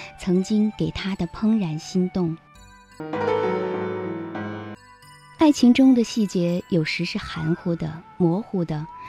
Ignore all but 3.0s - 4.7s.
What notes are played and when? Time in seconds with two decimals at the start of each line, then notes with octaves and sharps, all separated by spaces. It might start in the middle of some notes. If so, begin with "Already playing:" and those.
Already playing: D#3 A#4
3.13 G#2 B4
3.21 A#4
3.27 A4 B4
3.43 F#3
3.74 G#2
4.04 E3
4.35 G#2